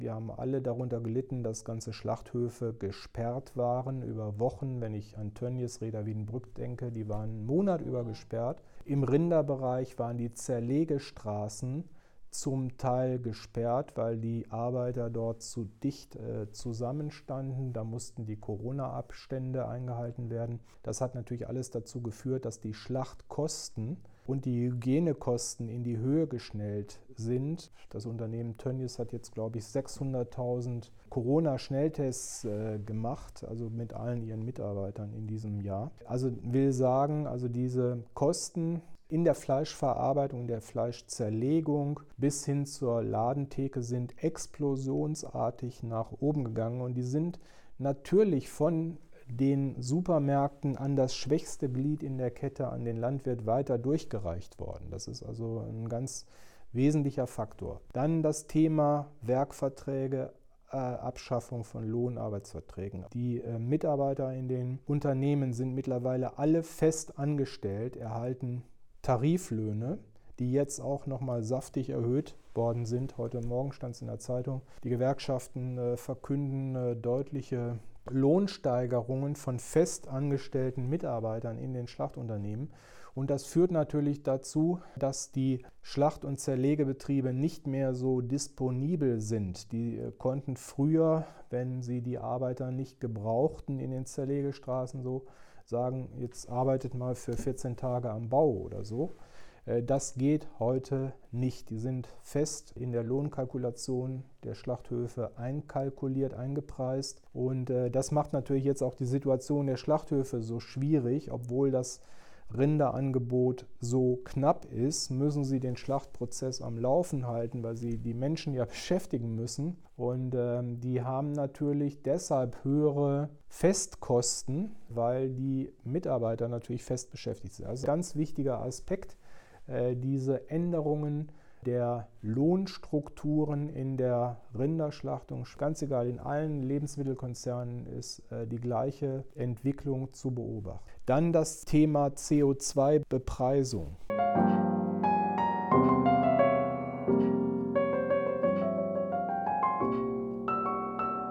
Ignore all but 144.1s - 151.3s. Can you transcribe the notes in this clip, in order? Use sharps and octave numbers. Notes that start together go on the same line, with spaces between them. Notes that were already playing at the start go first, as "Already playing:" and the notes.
Already playing: A#1 G#2 C#5
F5
G2 F3 A#3 G5
G#5
A#5
E2 C3 G3 C6
C6
F5
E5
C#5
F2 C3 G3 A#3
C#5
C5
C#5
C5
G2 F3 C4 C#5
E5
C#5
C#5
F5
G5
G#5
C6
C2 A#2 G3 C4 C#6
E6
C#6
E6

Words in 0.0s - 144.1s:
Wir haben alle darunter gelitten, dass ganze Schlachthöfe gesperrt waren über Wochen. Wenn ich an Tönnies, Reda Wiedenbrück denke, die waren einen Monat über gesperrt. Im Rinderbereich waren die Zerlegestraßen zum Teil gesperrt, weil die Arbeiter dort zu dicht äh, zusammenstanden. Da mussten die Corona-Abstände eingehalten werden. Das hat natürlich alles dazu geführt, dass die Schlachtkosten und die Hygienekosten in die Höhe geschnellt sind. Das Unternehmen Tönnies hat jetzt, glaube ich, 600.000 Corona-Schnelltests äh, gemacht, also mit allen ihren Mitarbeitern in diesem Jahr. Also will sagen, also diese Kosten in der Fleischverarbeitung, der Fleischzerlegung bis hin zur Ladentheke sind explosionsartig nach oben gegangen und die sind natürlich von den Supermärkten an das schwächste Glied in der Kette, an den Landwirt weiter durchgereicht worden. Das ist also ein ganz wesentlicher Faktor. Dann das Thema Werkverträge, Abschaffung von Lohnarbeitsverträgen. Die äh, Mitarbeiter in den Unternehmen sind mittlerweile alle fest angestellt, erhalten Tariflöhne, die jetzt auch nochmal saftig erhöht worden sind. Heute Morgen stand es in der Zeitung. Die Gewerkschaften äh, verkünden äh, deutliche Lohnsteigerungen von festangestellten Mitarbeitern in den Schlachtunternehmen. Und das führt natürlich dazu, dass die Schlacht- und Zerlegebetriebe nicht mehr so disponibel sind. Die äh, konnten früher, wenn sie die Arbeiter nicht gebrauchten in den Zerlegestraßen, so sagen, jetzt arbeitet mal für 14 Tage am Bau oder so. Äh, das geht heute nicht. Die sind fest in der Lohnkalkulation der Schlachthöfe einkalkuliert, eingepreist. Und äh, das macht natürlich jetzt auch die Situation der Schlachthöfe so schwierig, obwohl das Rinderangebot so knapp ist, müssen sie den Schlachtprozess am Laufen halten, weil sie die Menschen ja beschäftigen müssen. Und ähm, die haben natürlich deshalb höhere Festkosten, weil die Mitarbeiter natürlich fest beschäftigt sind. Also ganz wichtiger Aspekt diese Änderungen der Lohnstrukturen in der Rinderschlachtung, ganz egal, in allen Lebensmittelkonzernen ist äh, die gleiche Entwicklung zu beobachten. Dann das Thema CO2-Bepreisung.